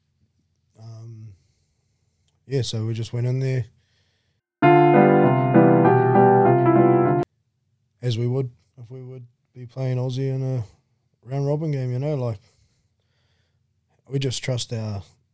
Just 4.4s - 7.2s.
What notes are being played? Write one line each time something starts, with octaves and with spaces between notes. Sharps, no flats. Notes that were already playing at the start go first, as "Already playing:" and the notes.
D3 F4
G3 B3
C3
E3 G3 B3
B2 G4
G3 B3 G4
C3 F4
E4
G3 B3 F4
D3 F4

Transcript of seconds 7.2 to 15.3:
as we would if we would be playing Aussie in a round robin game, you know, like we just trust our